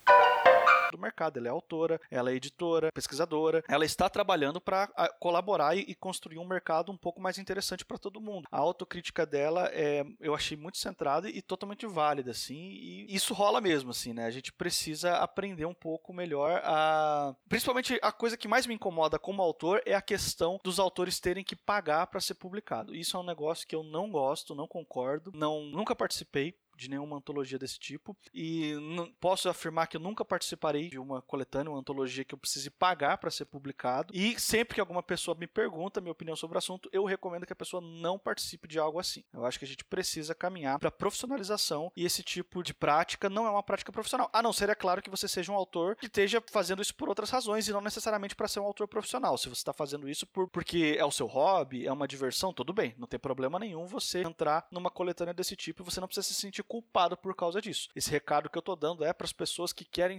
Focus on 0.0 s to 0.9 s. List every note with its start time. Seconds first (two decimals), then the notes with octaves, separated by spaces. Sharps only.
0.07 B4 D5 G5 B5 F#6
0.19 A#4 F#5 A#5
0.46 C5 D5 D#5 F5 C6
0.67 D6 D#6 F6 F#6 C7 D7